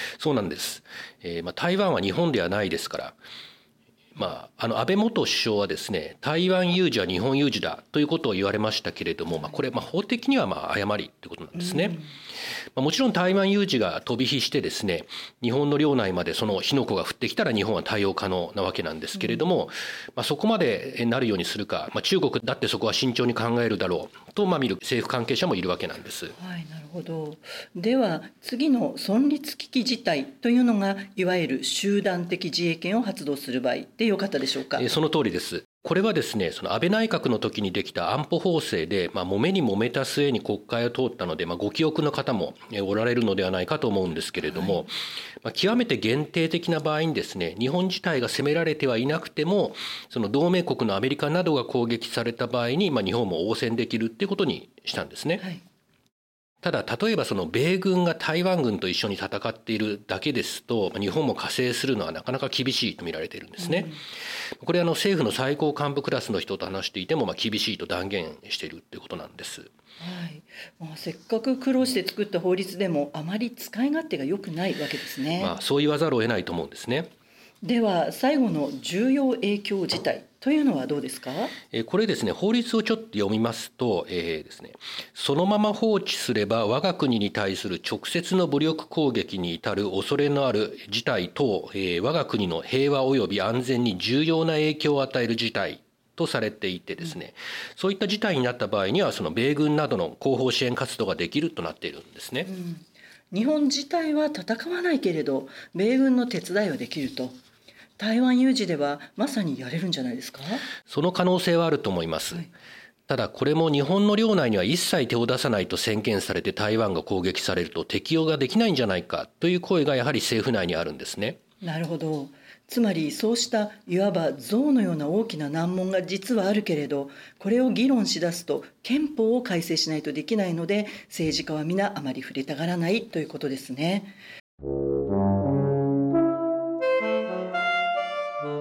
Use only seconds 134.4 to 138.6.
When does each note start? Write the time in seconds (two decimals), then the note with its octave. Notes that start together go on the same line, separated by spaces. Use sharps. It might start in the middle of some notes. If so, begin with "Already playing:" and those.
134.61 C#2
135.08 G2
135.43 C#3
136.12 E4
136.81 C5
137.01 A3
137.26 F#3
137.54 F5
137.96 D5
138.42 D3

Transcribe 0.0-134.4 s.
そうなんです、えーまあ、台湾は日本ではないですからまあ、あの安倍元首相はですね台湾有事は日本有事だということを言われましたけれども、まあ、これまあ法的にはまあ誤りということなんですね。まあ、もちろん台湾有事が飛び火してですね日本の領内までその火の粉が降ってきたら日本は対応可能なわけなんですけれども、まあ、そこまでなるようにするか、まあ、中国だってそこは慎重に考えるだろうとまあ見る政府関係者もいるわけなんです。はい、なるほどでは次の存立危機事態というのがいわゆる集団的自衛権を発動する場合でよかったでしょうか？その通りです。これはですね、その安倍内閣の時にできた安保法制で、まあ、揉めに揉めた末に国会を通ったので、まあ、ご記憶の方もおられるのではないかと思うんですけれども、はい、まあ、極めて限定的な場合にですね、日本自体が攻められてはいなくても、その同盟国のアメリカなどが攻撃された場合に、まあ、日本も応戦できるっていうことにしたんですね。はいただ例えばその米軍が台湾軍と一緒に戦っているだけですと日本も加勢するのはなかなか厳しいと見られているんですね。うん、これあの政府の最高幹部クラスの人と話していてもまあ厳しいと断言しているということなんです。はいまあ、せっかく苦労して作った法律でもあまり使い勝手が良くないわけですね。まあ、そう言わざるを得ないと思うんですね。では最後の重要影響事態というのはどうですか？これですね法律をちょっと読みますと、えー、ですね、そのまま放置すれば我が国に対する直接の武力攻撃に至る恐れのある事態等、えー、我が国の平和及び安全に重要な影響を与える事態とされていてですね、うん、そういった事態になった場合にはその米軍などの後方支援活動ができるとなっているんですね。うん日本自体は戦わないけれど米軍の手伝いはできると。台湾有事ではまさにやれるんじゃないですか？その可能性はあると思います、はい、ただこれも日本の領内には一切手を出さないと宣言されて台湾が攻撃されると適用ができないんじゃないかという声がやはり政府内にあるんですねなるほど。つまりそうしたいわば象のような大きな難問が実はあるけれどこれを議論しだすと憲法を改正しないとできないので政治家は皆あまり触れたがらないということですね。